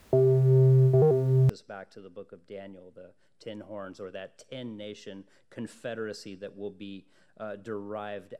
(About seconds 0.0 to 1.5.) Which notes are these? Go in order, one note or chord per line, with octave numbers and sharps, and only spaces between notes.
C3
C3
D#3
C3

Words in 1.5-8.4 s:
us back to the book of Daniel, the ten horns, or that ten nation confederacy that will be uh, derived